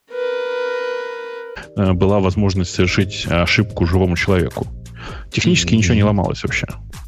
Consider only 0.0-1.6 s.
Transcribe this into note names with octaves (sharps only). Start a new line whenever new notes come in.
A#4 B4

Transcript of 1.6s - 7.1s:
э, была возможность совершить ошибку живому человеку. Технически mm-hmm. ничего не ломалось вообще.